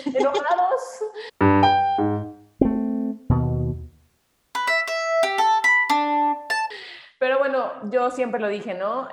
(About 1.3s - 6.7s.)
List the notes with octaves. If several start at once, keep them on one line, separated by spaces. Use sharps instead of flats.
G2
G5
G#2
A3 C4
D#2 B2
B4
E5
E5
G4
A4
B5
D4
A5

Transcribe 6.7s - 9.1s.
Pero bueno, yo siempre lo dije, ¿no?